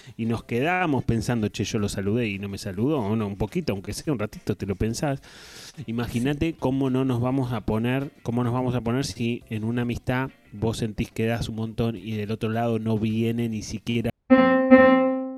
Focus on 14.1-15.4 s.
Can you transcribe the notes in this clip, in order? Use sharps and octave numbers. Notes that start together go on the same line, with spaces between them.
C4
C4